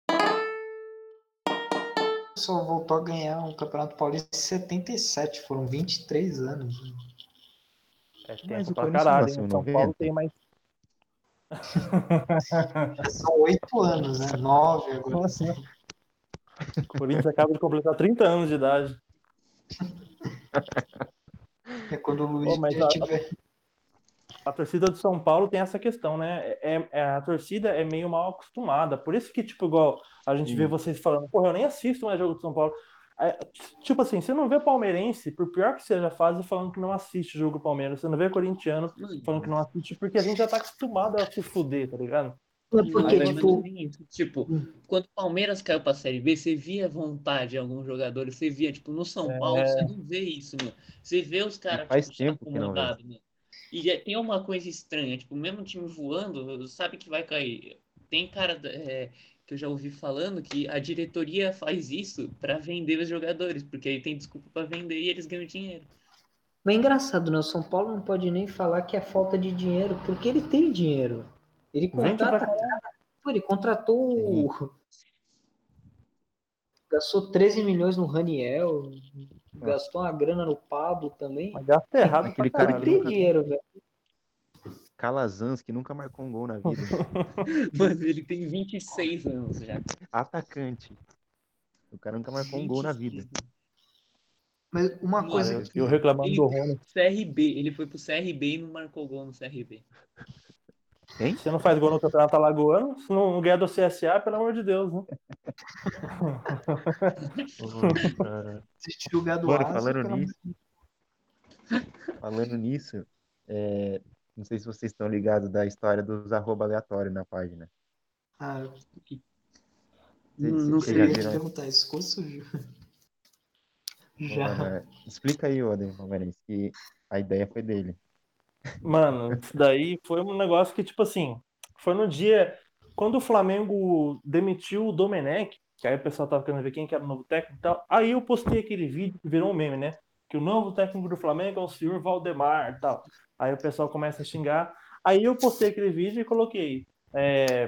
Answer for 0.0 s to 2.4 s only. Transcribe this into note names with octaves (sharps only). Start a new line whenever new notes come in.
E4
G#4
A4
A#4
A#4
A4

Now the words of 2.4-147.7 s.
só voltou a ganhar um Campeonato Paulista em 77. Foram 23 anos. É Mas tempo o pra caralho. hein? em São 90. Paulo tem mais. São oito anos, né? Nove agora. O Corinthians acaba de completar 30 anos de idade. É quando o Luiz Pô, mas já a- tiver. A torcida do São Paulo tem essa questão, né? É, é- a torcida é meio mal acostumada. Por isso que, tipo, igual a gente Sim. vê vocês falando, porra, eu nem assisto mais jogo do São Paulo. É, tipo assim, você não vê palmeirense, por pior que seja a fase, falando que não assiste jogo do Palmeiras. Você não vê corintiano falando que não assiste, porque a gente já tá acostumado a se fuder, tá ligado? É porque, Mas, tipo. Tipo, quando o Palmeiras caiu pra Série B, você via vontade em alguns jogadores, você via, tipo, no São É. Paulo, você não vê isso, mano. Você vê os caras, faz tipo, já tempo que não vê. E é- tem uma coisa estranha, tipo, mesmo o time voando, sabe que vai cair. Tem cara é, que eu já ouvi falando que a diretoria faz isso pra vender os jogadores, porque aí tem desculpa pra vender e eles ganham dinheiro. Mas é engraçado, né? O São Paulo não pode nem falar que é falta de dinheiro, porque ele tem dinheiro. Ele contrata. Pô, ele contratou. o- Gastou 13 milhões no Raniel. Gastou uma grana no Pablo também. Mas gasta errado Aquele cara Ele tem dinheiro, velho. Calazans, que nunca marcou um gol na vida. Mas ele tem 26 anos já. Atacante. O cara nunca marcou um gol na vida. Mas uma Mano, coisa Eu, que. eu reclamando Ele- do Rony. CRB, ele foi pro CRB e não marcou gol no CRB. Você não faz gol no Campeonato Alagoano, se não ganhar do CSA, pelo amor de Deus, né? Se jogar do Asa, falando nisso, falando nisso, é, não sei se vocês estão ligados da história dos arroba aleatório na página. Ah, Cê- Não ia te perguntar, isso ficou sujo. Já. Mano, explica aí, Odem Palmeirense, que a ideia foi dele. Mano, isso daí foi um negócio que, tipo assim, foi no dia. Quando o Flamengo demitiu o Domenech, que aí o pessoal tava querendo ver quem que era o novo técnico e tal, aí eu postei aquele vídeo que virou um meme, né? Que o novo técnico do Flamengo é o senhor Valdemar e tal. Aí o pessoal começa a xingar. Aí eu postei aquele vídeo e coloquei. é,